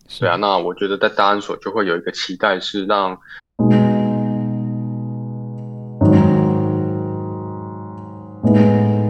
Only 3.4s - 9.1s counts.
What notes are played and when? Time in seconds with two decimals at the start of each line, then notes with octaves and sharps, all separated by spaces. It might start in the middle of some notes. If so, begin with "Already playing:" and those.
3.59 B2 G#3 D#4
6.01 G#2 D#3 F#3
8.43 A2 G#3 B3 D#4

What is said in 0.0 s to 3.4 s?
对啊，那我觉得在大安所就会有一个期待是让。